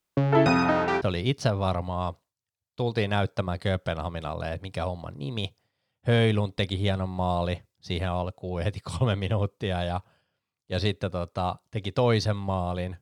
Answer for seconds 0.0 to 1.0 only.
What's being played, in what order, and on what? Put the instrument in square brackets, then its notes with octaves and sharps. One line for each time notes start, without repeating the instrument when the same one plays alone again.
[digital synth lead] C#3
[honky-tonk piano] E4 A4
[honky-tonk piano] C2 F2 [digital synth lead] D#6
[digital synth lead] D#4
G4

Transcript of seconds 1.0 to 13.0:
Se oli itsevarmaa. Tultiin näyttämään Kööpenhaminalle, että mikä homman nimi. Höylund teki hienon maali siihen alkuun heti kolme minuuttia ja, ja sitten tota, teki toisen maalin